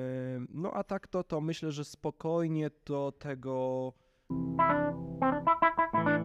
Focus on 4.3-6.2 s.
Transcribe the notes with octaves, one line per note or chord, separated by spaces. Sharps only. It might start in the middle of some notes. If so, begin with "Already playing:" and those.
Already playing: F2 C3 E3
E4
D4
C4
D4
E4
E4
E4
A2 E3 E4
D4